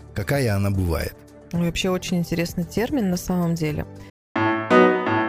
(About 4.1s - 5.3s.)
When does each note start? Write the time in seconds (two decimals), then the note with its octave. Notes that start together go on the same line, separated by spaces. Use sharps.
4.36 A2
4.70 F#3 B3 D#4
5.06 A2